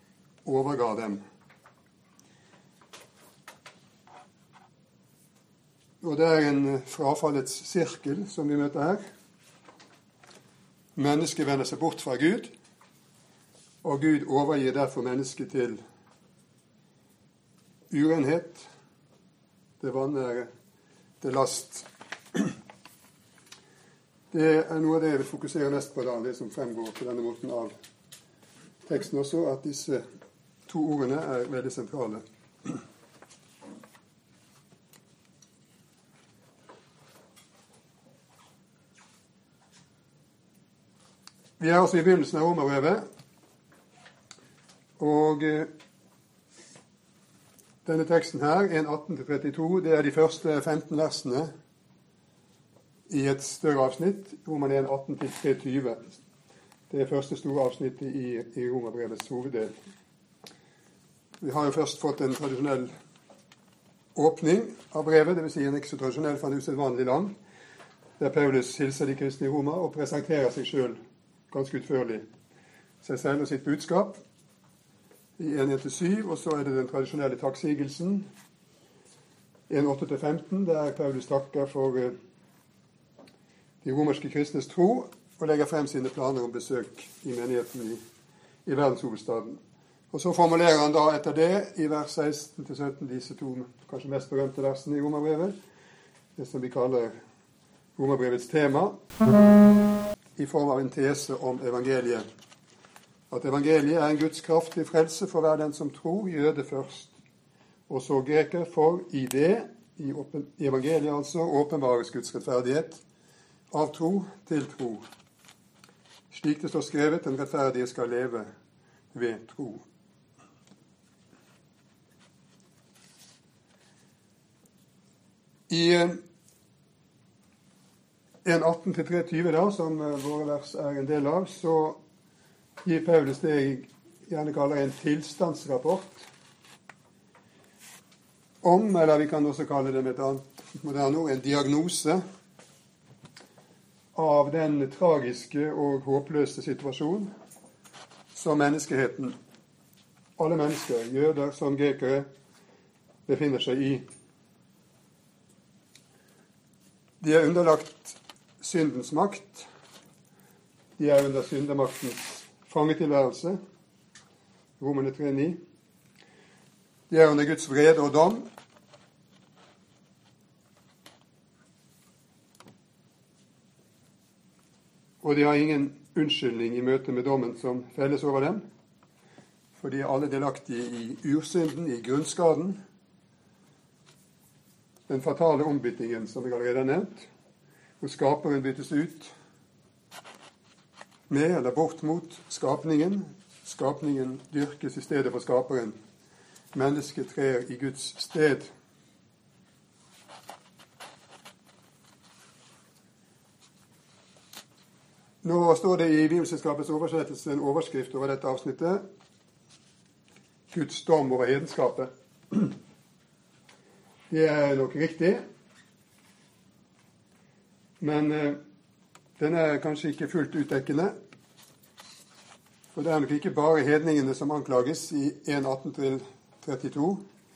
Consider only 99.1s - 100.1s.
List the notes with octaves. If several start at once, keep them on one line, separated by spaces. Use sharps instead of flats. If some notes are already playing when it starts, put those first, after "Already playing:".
A3
C3
G#3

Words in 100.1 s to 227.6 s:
i form av en tese om evangeliet. At evangeliet er en Guds kraftig frelse for hver den som tror, jøde først, og så greker, for i det, i, evangeliet altså, åpenbares Guds rettferdighet, av tro til tro. Slik det står skrevet, den rettferdige skal leve ved tro. I 1.18-3.20, da, som eh, våre vers er en del av, så gir Paulus det jeg gjerne kaller en tilstandsrapport om, eller vi kan også kalle det med et annet moderne ord, en diagnose av den tragiske og håpløse situasjonen som menneskeheten, alle mennesker, jøder som grekere, befinner seg i. De er underlagt syndens makt. De er under syndemaktens fangetilværelse. Romerne 3,9. De er under Guds vrede og dom. Og de har ingen unnskyldning i møte med dommen som felles over dem. For de er alle delaktige i ursynden, i grunnskaden. Den fatale ombyttingen som jeg allerede har nevnt hvor skaperen byttes ut med eller bort mot skapningen. Skapningen dyrkes i stedet for skaperen. Mennesket trer i Guds sted. Nå står det i Bibelselskapets oversettelse en overskrift over dette avsnittet. Guds dom over hedenskapet. Det er nok riktig. Men eh, den er kanskje ikke fullt utdekkende. For det er nok ikke bare hedningene som anklages i 1.18-32,